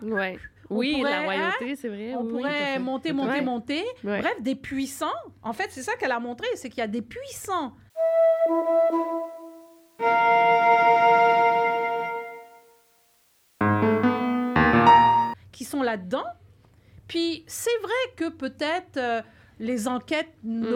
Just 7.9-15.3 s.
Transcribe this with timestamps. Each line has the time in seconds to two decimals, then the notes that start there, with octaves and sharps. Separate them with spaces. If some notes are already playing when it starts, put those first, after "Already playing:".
7.97 E5
8.48 E4
8.64 E5
8.91 E4
10.00 A#4 F5
13.61 G#2
13.82 A3
14.03 B3
14.56 D#2
14.73 A#2
14.87 A#5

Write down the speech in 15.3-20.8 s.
qui sont là-dedans. Puis c'est vrai que peut-être euh, les enquêtes ne Mm.